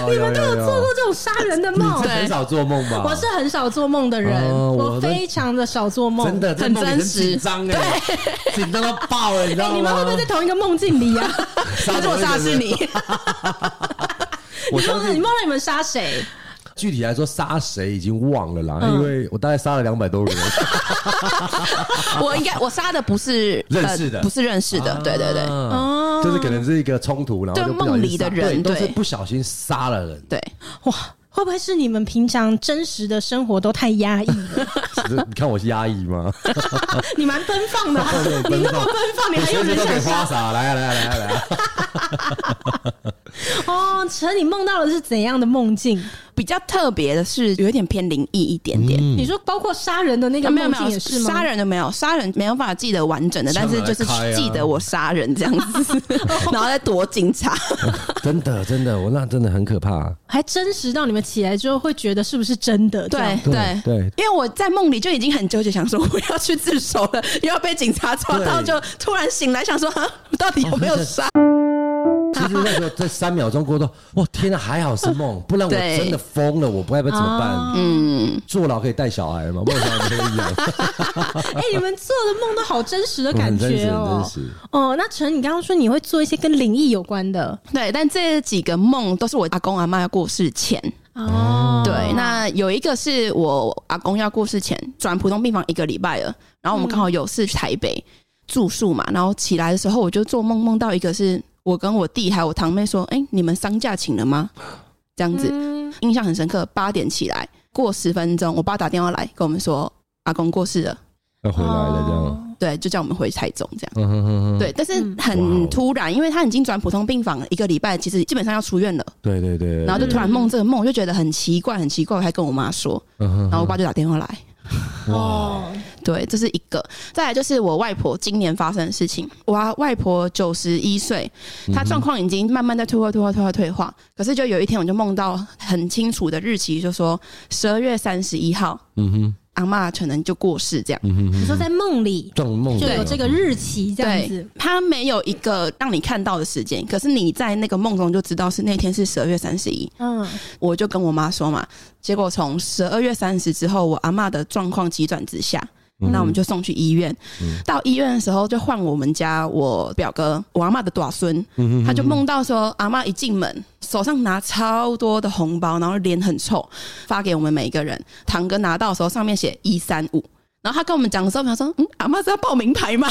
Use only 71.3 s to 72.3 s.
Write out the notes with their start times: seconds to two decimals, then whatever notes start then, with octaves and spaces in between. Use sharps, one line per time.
71.35 D4
72.05 E4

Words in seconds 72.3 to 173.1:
其实那时候在三秒钟过后，哇天哪，还好是梦，不然我真的疯了，我不知道怎么。嗯，坐牢可以带小孩吗？梦想可以一样。哎，你们做的梦都好真实的感觉哦。真实。哦，那陈，你刚刚说你会做一些跟灵异有关的，对，但这几个梦都是我阿公阿妈要过世前哦。对，那有一个是我阿公要过世前转普通病房一个礼拜了，然后我们刚好有事去台北住宿嘛，然后起来的时候我就做梦，梦到一个是我跟我弟还有我堂妹说：“哎，你们丧假请了吗？”这样子，嗯、印象很深刻。八点起来，过十分钟，我爸打电话来跟我们说，阿公过世了，要回来了。这样，哦、对，就叫我们回台中这样。嗯、哼哼哼对，但是很突然，因为他已经转普通病房了一个礼拜，其实基本上要出院了。对对对。然后就突然梦这个梦，我就觉得很奇怪，很奇怪，我还跟我妈说。嗯、哼哼然后我爸就打电话来。哇，对，这是一个。再来就是我外婆今年发生的事情。我外婆九十一岁，她状况已经慢慢在退化、退化、退化、退化。可是就有一天，我就梦到很清楚的日期，就说十二月三十一号。嗯哼。阿嬷可能就过世这样，你说在梦里，梦就有这个日期这样子。他没有一个让你看到的时间，可是你在那个梦中就知道是那天是十二月三十一。嗯，我就跟我妈说嘛，结果从十二月三十之后，我阿嬷的状况急转直下。那我们就送去医院，到医院的时候就换我们家我表哥我阿嬷的短孙，他就梦到说阿嬷一进门手上拿超多的红包，然后脸很臭，发给我们每一个人。堂哥拿到的时候上面写一三五，然后他跟我们讲的时候，他说嗯，阿嬷是要报名牌吗？